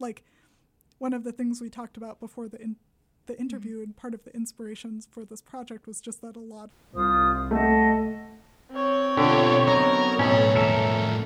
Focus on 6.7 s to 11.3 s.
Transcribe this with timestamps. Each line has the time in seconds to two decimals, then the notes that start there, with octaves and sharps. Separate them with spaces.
6.94 C2 F4 C5 D#6
7.51 A3 D#5 F#5 A5
8.72 C4 C#5
9.17 B2 D3 F4 G4
9.67 F#3 B3 D#4 A#4
10.19 B1 A2 C#4 A4
10.55 F2 A2 A4 A#4 E5